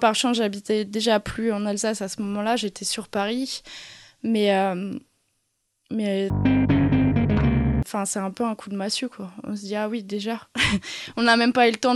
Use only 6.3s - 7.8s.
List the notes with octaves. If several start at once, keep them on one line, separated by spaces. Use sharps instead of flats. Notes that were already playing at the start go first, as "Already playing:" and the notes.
Already playing: G1 G2
C4
G1 F2 C#3 C#4
C4
A#3
G#3
C#2 C3 A#3